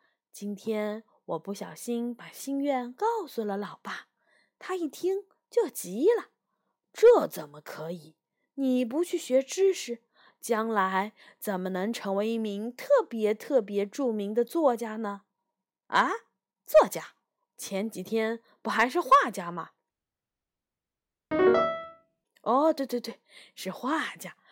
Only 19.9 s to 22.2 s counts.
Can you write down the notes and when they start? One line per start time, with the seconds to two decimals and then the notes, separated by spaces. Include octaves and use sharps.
21.31 D#4
21.39 F#4
21.47 A#3
21.54 E5